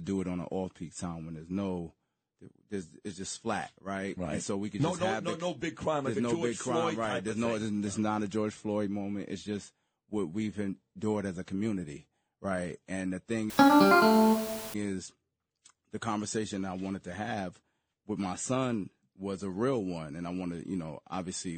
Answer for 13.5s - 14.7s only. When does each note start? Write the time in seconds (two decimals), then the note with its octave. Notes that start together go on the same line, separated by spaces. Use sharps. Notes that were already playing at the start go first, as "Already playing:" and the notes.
13.59 C#4
13.70 D4
13.80 G3
13.91 F4
14.02 A3